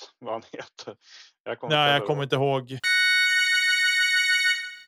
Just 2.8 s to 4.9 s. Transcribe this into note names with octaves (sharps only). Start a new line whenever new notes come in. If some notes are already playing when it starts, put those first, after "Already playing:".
F#6 A#6 C#7